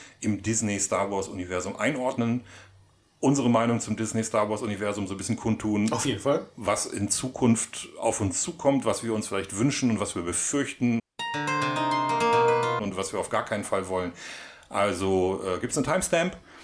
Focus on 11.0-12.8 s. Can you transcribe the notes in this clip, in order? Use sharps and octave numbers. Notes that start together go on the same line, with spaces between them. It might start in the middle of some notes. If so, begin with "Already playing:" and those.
A#5
D3
C5
C3
D#4
C6
A#3
A#3
B2
B4
F4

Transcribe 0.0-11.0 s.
im Disney Star Wars Universum einordnen, unsere Meinung zum Disney Star Wars Universum so ein bisschen kundtun, Auf jeden Fall. was in Zukunft auf uns zukommt, was wir uns vielleicht wünschen und was wir befürchten